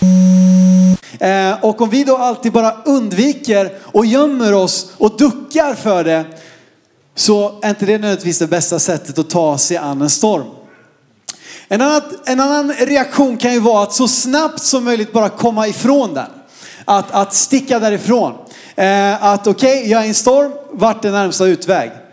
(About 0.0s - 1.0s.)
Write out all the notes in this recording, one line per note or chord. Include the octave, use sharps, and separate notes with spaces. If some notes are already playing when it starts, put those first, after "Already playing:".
F#3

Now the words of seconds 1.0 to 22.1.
Eh, och om vi då alltid bara undviker och gömmer oss och duckar för det så är inte det nödvändigtvis det bästa sättet att ta sig an en storm. En annan, en annan reaktion kan ju vara att så snabbt som möjligt bara komma ifrån den att, att sticka därifrån. Eh, att okej, okay, jag är i en storm, vart är närmsta utväg?